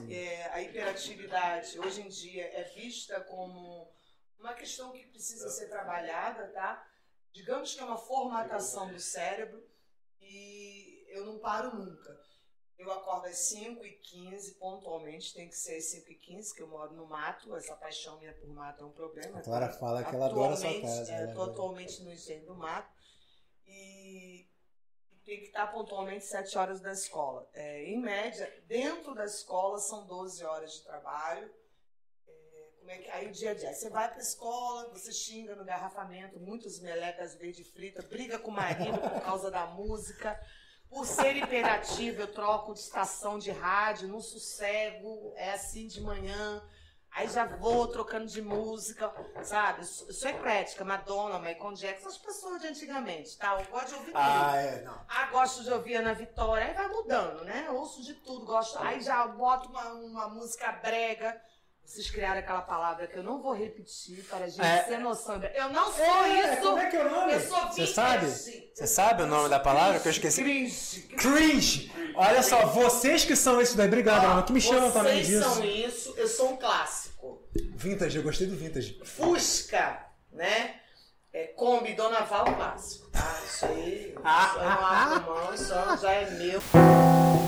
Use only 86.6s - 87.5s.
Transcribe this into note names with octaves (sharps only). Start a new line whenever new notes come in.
E3 C4 F#4